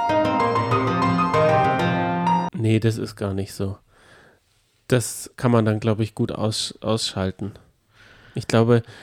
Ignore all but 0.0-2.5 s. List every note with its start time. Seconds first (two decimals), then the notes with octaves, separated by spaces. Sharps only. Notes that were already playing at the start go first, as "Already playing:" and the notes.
Already playing: F5 A#5
0.09 D#4
0.25 C4
0.40 A#3 C6
0.55 A#2 C6
0.71 C3 D#6
0.87 F3
1.02 F3 C6
1.18 D#6
1.33 D#3 C6
1.49 C3 G5
1.64 C3
1.79 F3
2.27 A#5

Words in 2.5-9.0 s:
Nee, das ist gar nicht so. Das kann man dann, glaube ich, gut aus, ausschalten. Ich glaube,